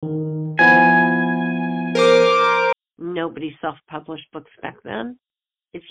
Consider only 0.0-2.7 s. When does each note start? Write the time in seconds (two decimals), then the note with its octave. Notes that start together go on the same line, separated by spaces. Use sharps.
0.03 D#3
0.59 F3 B3 E4 G#5
1.95 A#4 C5 D6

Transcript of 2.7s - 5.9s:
Nobody self-published books back then. If